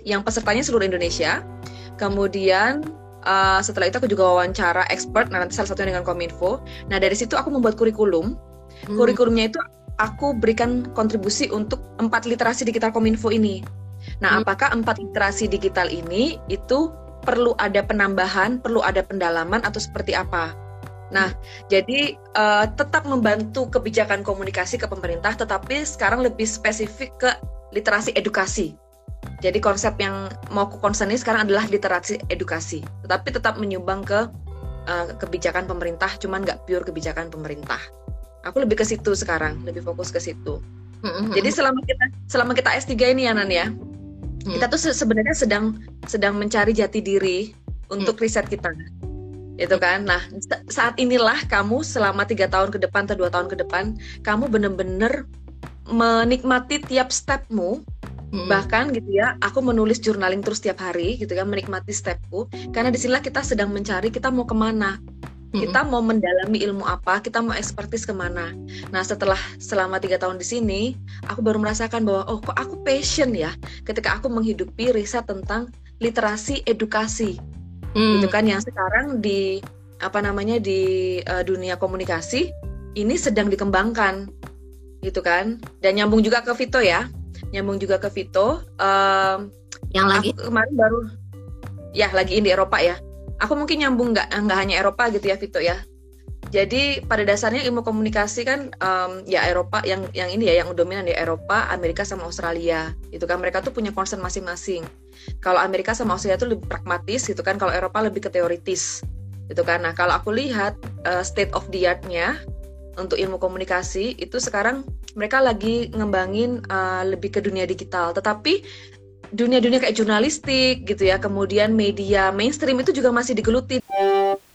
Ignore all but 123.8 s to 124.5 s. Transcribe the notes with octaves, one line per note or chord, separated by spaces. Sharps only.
G4 D5 G5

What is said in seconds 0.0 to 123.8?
yang pesertanya seluruh Indonesia. Kemudian uh, setelah itu aku juga wawancara expert, nah nanti salah satunya dengan Kominfo. Nah dari situ aku membuat kurikulum. Hmm. Kurikulumnya itu aku berikan kontribusi untuk empat literasi digital kominfo ini. Nah, hmm. apakah empat literasi digital ini itu perlu ada penambahan, perlu ada pendalaman atau seperti apa? Nah, jadi uh, tetap membantu kebijakan komunikasi ke pemerintah, tetapi sekarang lebih spesifik ke literasi edukasi. Jadi konsep yang mau aku konseni sekarang adalah literasi edukasi, tetapi tetap menyumbang ke uh, kebijakan pemerintah, cuman nggak pure kebijakan pemerintah aku lebih ke situ sekarang lebih fokus ke situ mm-hmm. jadi selama kita selama kita S3 ini ya Nan ya mm. kita tuh sebenarnya sedang sedang mencari jati diri untuk mm. riset kita itu kan nah saat inilah kamu selama tiga tahun ke depan atau dua tahun ke depan kamu bener-bener menikmati tiap stepmu hmm. bahkan gitu ya aku menulis journaling terus tiap hari gitu kan menikmati stepku karena di sinilah kita sedang mencari kita mau ke mana kita mau mendalami ilmu apa, kita mau ekspertis ke mana. Nah setelah selama tiga tahun di sini, aku baru merasakan bahwa oh kok aku passion ya, ketika aku menghidupi riset tentang literasi edukasi, mm. gitu kan yang sekarang di apa namanya di uh, dunia komunikasi ini sedang dikembangkan, gitu kan. Dan nyambung juga ke Vito ya, nyambung juga ke Vito. Uh, yang lagi kemarin baru, ya lagi di Eropa ya aku mungkin nyambung nggak nggak hanya Eropa gitu ya Vito ya jadi pada dasarnya ilmu komunikasi kan um, ya Eropa yang yang ini ya yang dominan di Eropa, Amerika sama Australia. Itu kan mereka tuh punya concern masing-masing. Kalau Amerika sama Australia tuh lebih pragmatis gitu kan, kalau Eropa lebih ke teoritis. Gitu kan. Nah, kalau aku lihat uh, state of the art-nya untuk ilmu komunikasi itu sekarang mereka lagi ngembangin uh, lebih ke dunia digital. Tetapi dunia-dunia kayak jurnalistik gitu ya, kemudian media mainstream itu juga masih digeluti